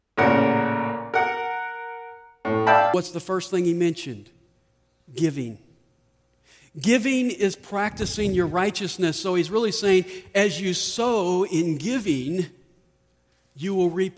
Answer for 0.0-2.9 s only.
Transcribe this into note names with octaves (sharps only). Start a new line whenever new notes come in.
A1 A#2 C#3 A#4 F#5
A#4 F#5
A2
D5 E5 F5 G5 A5 B5